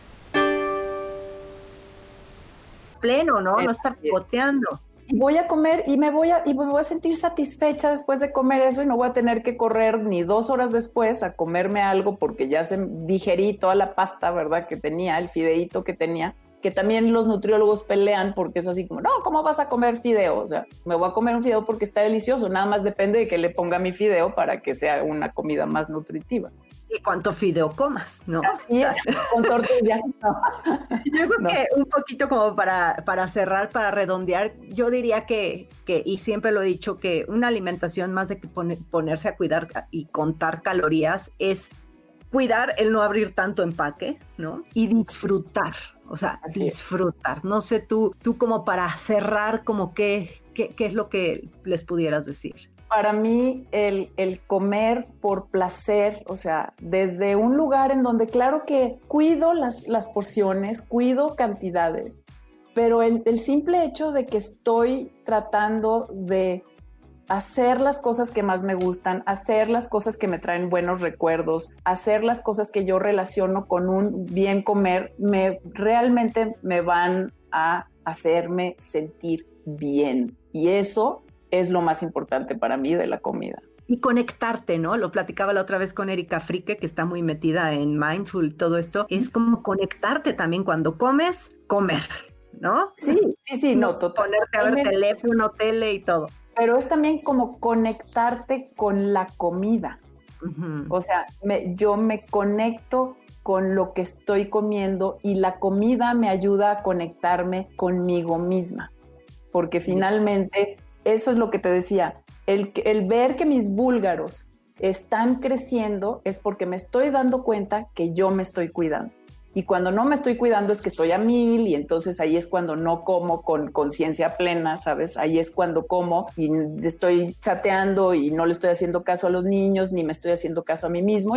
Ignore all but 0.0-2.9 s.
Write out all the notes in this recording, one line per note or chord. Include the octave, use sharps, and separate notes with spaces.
D4 G4 D5